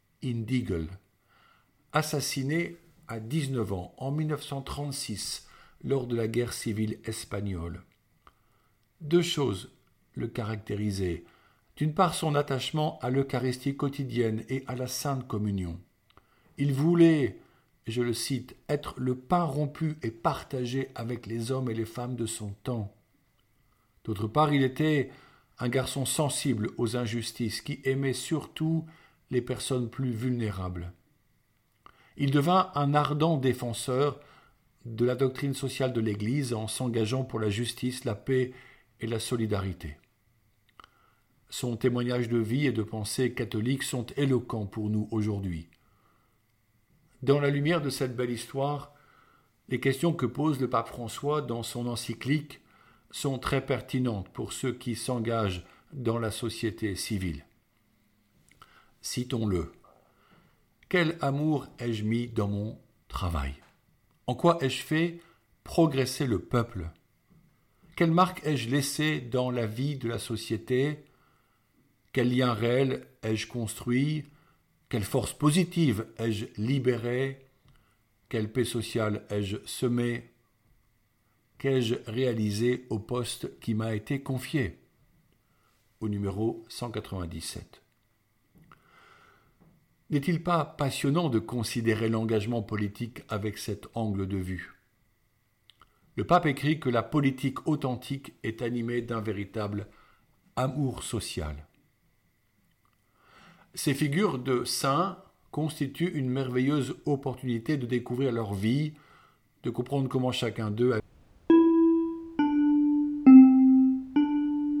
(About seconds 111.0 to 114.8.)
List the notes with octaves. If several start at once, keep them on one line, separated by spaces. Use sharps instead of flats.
E4
D4
C4
D4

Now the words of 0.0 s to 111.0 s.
Indigel, assassiné à 19 ans en 1936 lors de la guerre civile espagnole. Deux choses le caractérisaient. D'une part, son attachement à l'Eucharistie quotidienne et à la Sainte Communion. Il voulait je le cite, être le pain rompu et partagé avec les hommes et les femmes de son temps. D'autre part, il était un garçon sensible aux injustices qui aimait surtout les personnes plus vulnérables. Il devint un ardent défenseur de la doctrine sociale de l'Église en s'engageant pour la justice, la paix et la solidarité. Son témoignage de vie et de pensée catholique sont éloquents pour nous aujourd'hui. Dans la lumière de cette belle histoire, les questions que pose le pape François dans son encyclique sont très pertinentes pour ceux qui s'engagent dans la société civile. Citons-le. Quel amour ai-je mis dans mon travail? En quoi ai-je fait progresser le peuple? Quelle marque ai-je laissé dans la vie de la société? Quel lien réel ai-je construit? Quelle force positive ai-je libérée? Quelle paix sociale ai-je semée Qu'ai-je réalisé au poste qui m'a été confié? Au numéro 197. N'est-il pas passionnant de considérer l'engagement politique avec cet angle de vue? Le pape écrit que la politique authentique est animée d'un véritable amour social. Ces figures de saints constituent une merveilleuse opportunité de découvrir leur vie, de comprendre comment chacun d'eux a